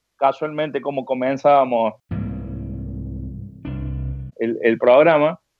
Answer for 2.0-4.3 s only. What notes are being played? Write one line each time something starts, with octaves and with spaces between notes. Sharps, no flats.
C2 G#2 E3 A#3
C2 D4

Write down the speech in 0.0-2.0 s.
casualmente como comenzábamos